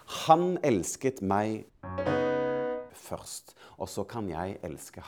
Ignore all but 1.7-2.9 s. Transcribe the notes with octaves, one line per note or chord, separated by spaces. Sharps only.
F#2
C#4
C#3 B3 D#4